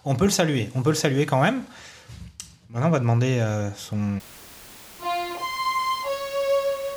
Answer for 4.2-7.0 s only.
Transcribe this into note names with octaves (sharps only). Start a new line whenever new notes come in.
F4
C6
C#5